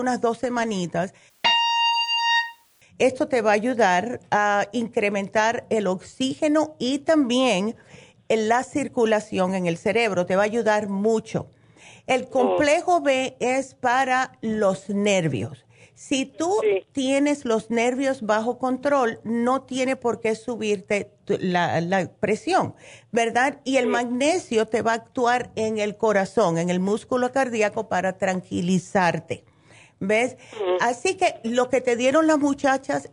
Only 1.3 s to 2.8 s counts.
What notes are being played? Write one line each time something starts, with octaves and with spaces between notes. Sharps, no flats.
A#5